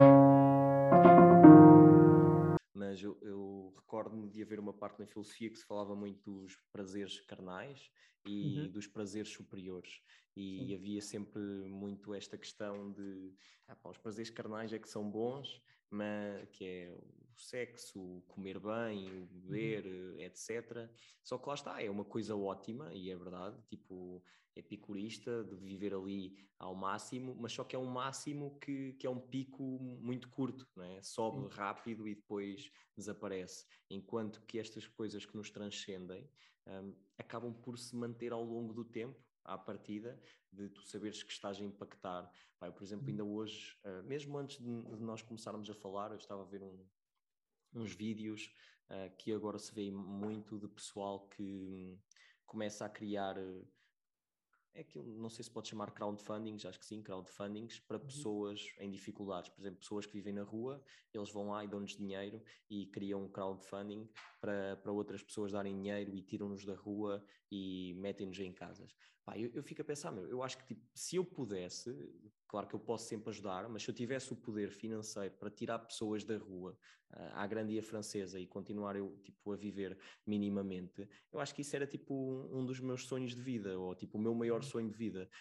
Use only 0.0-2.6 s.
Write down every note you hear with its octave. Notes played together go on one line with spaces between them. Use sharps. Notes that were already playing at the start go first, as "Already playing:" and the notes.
Already playing: C#3 C#4
F3 F4
F3 F4
F3 F4
F3 F4
D#3 D#4